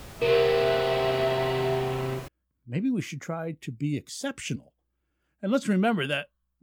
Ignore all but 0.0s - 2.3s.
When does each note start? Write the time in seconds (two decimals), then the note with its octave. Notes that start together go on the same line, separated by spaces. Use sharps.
0.22 C3 F#3 G4 A#4 E5